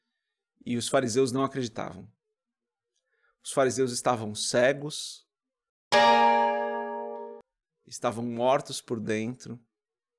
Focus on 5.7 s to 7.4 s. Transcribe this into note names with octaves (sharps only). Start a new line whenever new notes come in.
A#3 G#4 D5 A#5